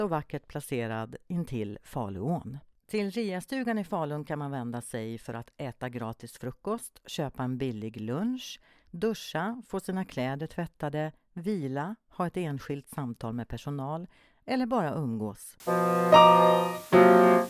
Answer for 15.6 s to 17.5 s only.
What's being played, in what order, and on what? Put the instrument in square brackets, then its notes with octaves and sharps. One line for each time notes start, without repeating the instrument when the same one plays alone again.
[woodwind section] B2 F3
[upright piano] D#5 A#5 D6
[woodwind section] C3 F3 A#3 [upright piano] F#3